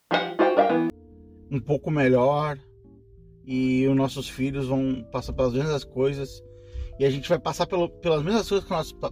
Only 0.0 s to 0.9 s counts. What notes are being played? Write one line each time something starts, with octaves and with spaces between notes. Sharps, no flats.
F3 G4 G#4 F#5
F4 F#4 C5 F5 G5
A#4 D5 E5 F5 G5
E3 B3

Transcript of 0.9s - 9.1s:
um pouco melhor e os nossos filhos vão passar pelas mesmas coisas e a gente vai passar pelo, pelas mesmas coisas que nossos